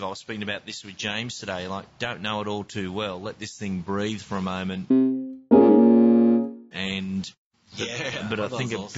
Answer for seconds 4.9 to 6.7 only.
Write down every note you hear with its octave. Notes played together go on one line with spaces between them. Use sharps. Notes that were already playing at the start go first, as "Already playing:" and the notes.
Already playing: C3 C4
C3 A#3 C#4 G#4
A#2
G#2
A#2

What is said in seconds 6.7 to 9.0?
And yeah, but I think a awesome.